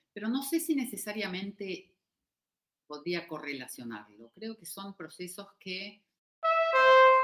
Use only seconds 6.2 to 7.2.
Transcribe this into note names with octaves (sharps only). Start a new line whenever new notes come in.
E5
C5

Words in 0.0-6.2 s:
pero no sé si necesariamente podría correlacionarlo. Creo que son procesos que